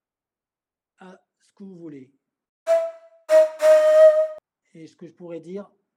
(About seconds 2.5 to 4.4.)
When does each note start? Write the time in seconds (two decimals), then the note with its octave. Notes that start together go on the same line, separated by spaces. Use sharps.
2.67 E5
3.29 D#5
3.61 D#5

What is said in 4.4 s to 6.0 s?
Et ce que je pourrais dire,